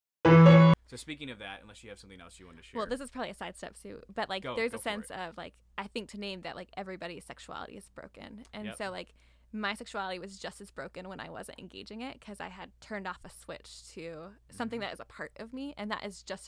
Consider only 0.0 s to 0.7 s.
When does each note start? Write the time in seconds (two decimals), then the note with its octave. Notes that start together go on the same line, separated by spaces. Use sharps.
0.25 E3 B4
0.46 C#5